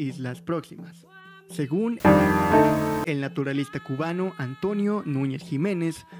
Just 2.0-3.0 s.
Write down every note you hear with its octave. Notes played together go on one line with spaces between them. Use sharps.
F2 D#3 G3 D4
D3 A3 D#4 A4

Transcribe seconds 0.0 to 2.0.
islas próximas. Según